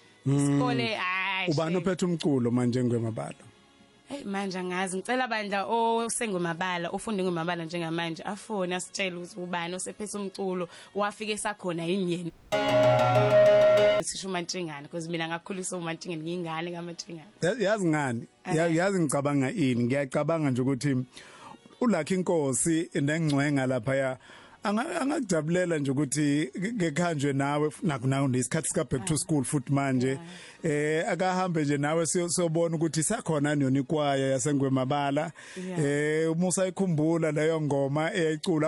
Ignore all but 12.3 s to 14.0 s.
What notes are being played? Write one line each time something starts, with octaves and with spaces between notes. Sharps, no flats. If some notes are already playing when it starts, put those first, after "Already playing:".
G#3 C#4
B2
B2
B2
G#3
G#3
G#3
B2
G#3 C4